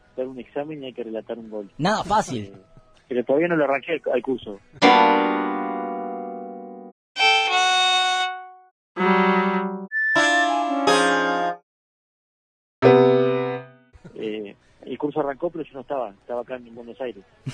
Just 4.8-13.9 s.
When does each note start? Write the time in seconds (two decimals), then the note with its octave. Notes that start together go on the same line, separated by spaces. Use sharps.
4.82 G3 A#3 B3 D4 F4 F#4
7.17 A4 G5
7.49 F#4 F#5
8.97 F#3 G3
9.92 A6
10.15 D4 E4 F4
10.49 G#5
10.68 C#4
10.87 F3 D#4 G#4
12.82 C3 B3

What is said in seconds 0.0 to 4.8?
dar un examen y hay que relatar un gol. Nada fácil. Eh, pero todavía no lo arranqué al, curso.